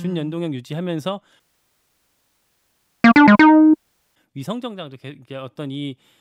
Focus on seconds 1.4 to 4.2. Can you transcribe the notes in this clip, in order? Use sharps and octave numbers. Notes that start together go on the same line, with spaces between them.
A#3
D4
G#3
D#4